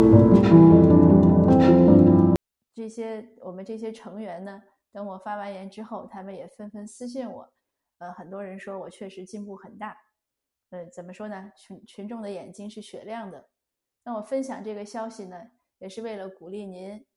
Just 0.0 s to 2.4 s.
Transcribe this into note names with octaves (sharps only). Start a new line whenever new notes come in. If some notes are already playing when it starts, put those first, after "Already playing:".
Already playing: C2 A#2 A3 E4
A#2
G3
E3
F2
D4
G3
E3
C4
F3
G2
E4